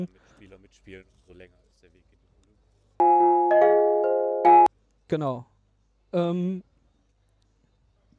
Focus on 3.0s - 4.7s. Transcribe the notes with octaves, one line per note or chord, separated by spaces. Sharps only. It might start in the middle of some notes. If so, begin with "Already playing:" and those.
Already playing: F4 C5 F5 G#5
F4
D#5
G#4 F5
C5
F4 F5 G#5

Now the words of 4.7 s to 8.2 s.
Genau. Ähm,